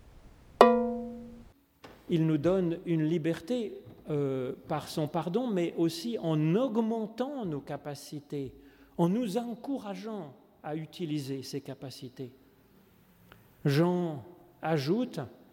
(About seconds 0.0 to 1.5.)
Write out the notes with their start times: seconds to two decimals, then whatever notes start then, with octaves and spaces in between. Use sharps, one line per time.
0.61 A#3 B4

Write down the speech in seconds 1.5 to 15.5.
il nous donne une liberté euh, par son pardon, mais aussi en augmentant nos capacités, en nous encourageant à utiliser ces capacités. Jean ajoute